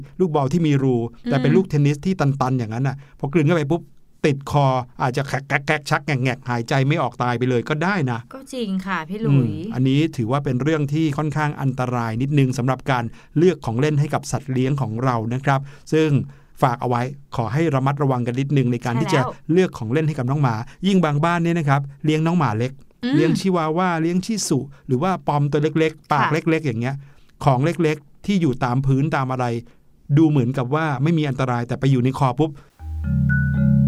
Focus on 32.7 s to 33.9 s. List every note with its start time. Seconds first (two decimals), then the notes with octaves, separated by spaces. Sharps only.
32.80 D#2
33.04 C#3 F3 G#3
33.29 D#2 F#6
33.54 C#3 F3 G#3